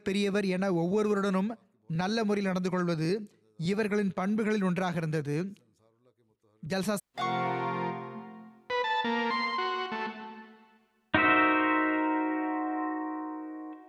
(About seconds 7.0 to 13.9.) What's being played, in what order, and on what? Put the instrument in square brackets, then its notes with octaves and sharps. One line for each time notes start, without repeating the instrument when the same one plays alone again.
[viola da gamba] C3 A3 [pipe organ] F3 F4 A#4 [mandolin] F5 F#5 C#6
[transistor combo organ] B4
A5
A#3
C6
F#4
A3
[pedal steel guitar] D#4 F#4 A#4 C5 E5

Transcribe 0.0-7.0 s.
பெரியவர் என ஒவ்வொருவருடனும் நல்ல முறையில் நடந்து கொள்வது இவர்களின் பண்புகளில் ஒன்றாக இருந்தது. ஜல்சா